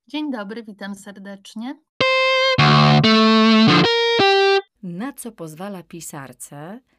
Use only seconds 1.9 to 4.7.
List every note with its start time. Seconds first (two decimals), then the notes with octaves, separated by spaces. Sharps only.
2.01 C5
2.59 D2
3.04 A3
3.68 D3 F3
3.85 A#4
4.20 G4